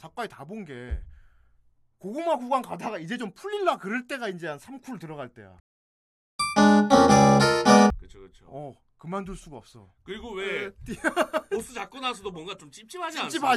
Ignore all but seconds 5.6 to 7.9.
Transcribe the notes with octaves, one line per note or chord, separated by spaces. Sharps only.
D6
G#3 D4
F2 A#3 C4 C#4
C#2 G3 G#4 D5
F4 A4 A#4 D#5
G#3 A#3 B3 A#4 D5 D#5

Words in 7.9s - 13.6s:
그렇죠 그렇죠. 어 그만둘 수가 없어. 그리고 왜 보스 잡고 나서도 뭔가 좀 찝찝하지 않습니까?